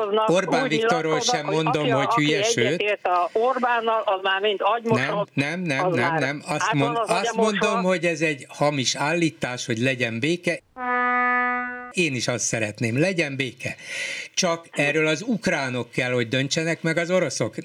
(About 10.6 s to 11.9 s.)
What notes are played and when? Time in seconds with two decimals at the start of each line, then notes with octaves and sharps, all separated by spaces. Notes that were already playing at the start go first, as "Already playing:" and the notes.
10.79 B3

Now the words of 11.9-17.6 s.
Én is azt szeretném, legyen béke. Csak erről az ukránok kell, hogy döntsenek, meg az oroszok.